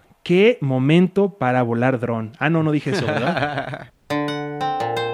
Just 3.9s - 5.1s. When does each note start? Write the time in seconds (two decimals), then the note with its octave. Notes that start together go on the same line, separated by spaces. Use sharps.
4.10 D3
4.28 F#5
4.61 C4
4.80 A#2
4.97 C5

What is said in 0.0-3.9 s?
qué momento para volar dron. Ah, no, no dije eso, ¿verdad?